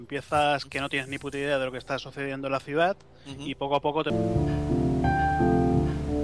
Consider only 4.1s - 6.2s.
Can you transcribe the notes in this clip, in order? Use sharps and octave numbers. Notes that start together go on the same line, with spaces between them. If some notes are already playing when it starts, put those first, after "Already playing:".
Already playing: A2 F3 A3 D5
D2
C3 F3 A3
D2 G5
C3 F3 A3
D2
D3